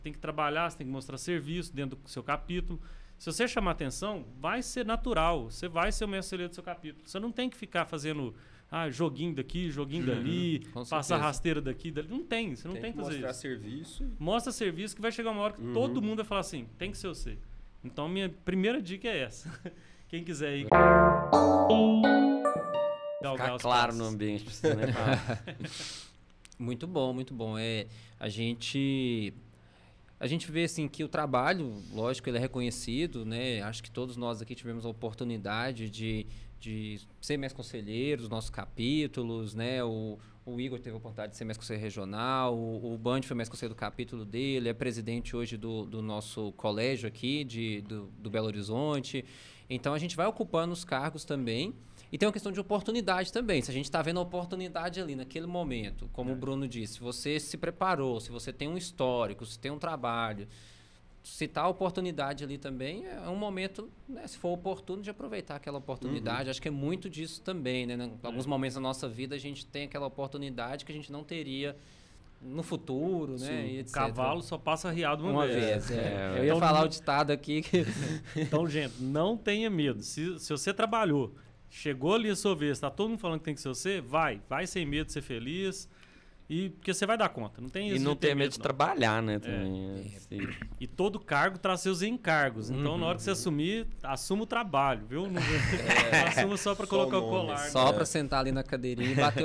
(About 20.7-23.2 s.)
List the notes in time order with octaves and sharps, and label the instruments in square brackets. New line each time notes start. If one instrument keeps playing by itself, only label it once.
[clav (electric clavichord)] D2 F3
[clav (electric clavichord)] F#2 [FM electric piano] D4 A4 D5
[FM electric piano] A3
[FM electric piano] C#4 [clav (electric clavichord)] B4 D#5 F#5
[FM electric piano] D5
[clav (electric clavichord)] A#5